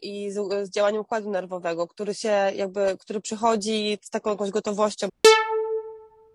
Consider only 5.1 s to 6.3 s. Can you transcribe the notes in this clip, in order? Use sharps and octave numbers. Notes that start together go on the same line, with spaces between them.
A4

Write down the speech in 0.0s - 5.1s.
i z, z, działaniem układu nerwowego, który się jakby, który przychodzi z taką jakąś gotowością,